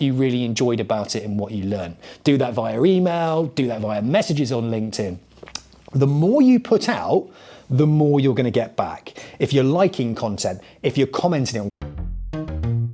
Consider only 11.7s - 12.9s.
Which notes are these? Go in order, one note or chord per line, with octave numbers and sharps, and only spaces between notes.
D2
F1
D#3
D#2
A#2